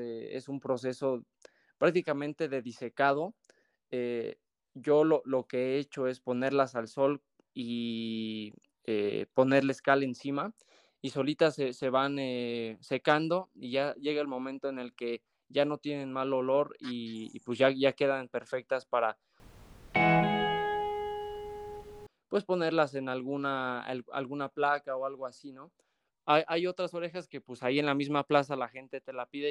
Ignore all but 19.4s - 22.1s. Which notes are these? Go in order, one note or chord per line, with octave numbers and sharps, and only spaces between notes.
E3 G#3 F#5
G#4